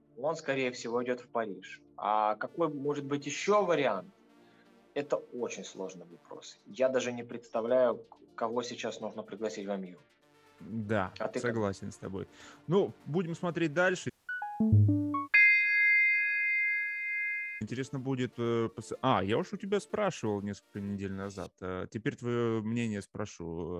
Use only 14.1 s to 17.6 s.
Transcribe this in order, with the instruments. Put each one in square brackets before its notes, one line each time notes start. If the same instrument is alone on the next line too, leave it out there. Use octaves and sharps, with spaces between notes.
[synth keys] F#6
G#5
A3
G#2
D4
C#6
[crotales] G#6 C7 D#7